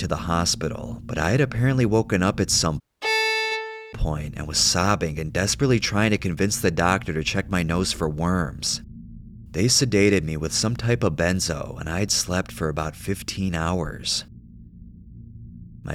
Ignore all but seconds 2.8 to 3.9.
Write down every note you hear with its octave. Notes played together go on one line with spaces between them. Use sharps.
A4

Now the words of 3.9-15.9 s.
point and was sobbing and desperately trying to convince the doctor to check my nose for worms. They sedated me with some type of benzo, and I had slept for about 15 hours. My